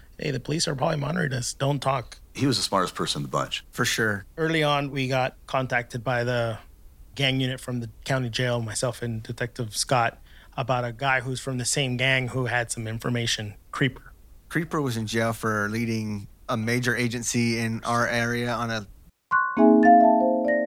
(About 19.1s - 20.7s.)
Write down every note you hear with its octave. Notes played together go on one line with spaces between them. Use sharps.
C6 C#6 F#6
A#3 C4 D#4 G#4 E5 G#5
F5 A6
E5 A5
C5
D5 A#6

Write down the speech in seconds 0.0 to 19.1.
hey, the police are probably monitoring us. Don't talk. He was the smartest person in the bunch. For sure. Early on, we got contacted by the gang unit from the county jail, myself and Detective Scott, about a guy who's from the same gang who had some information, Creeper. Creeper was in jail for leading a major agency in our area on a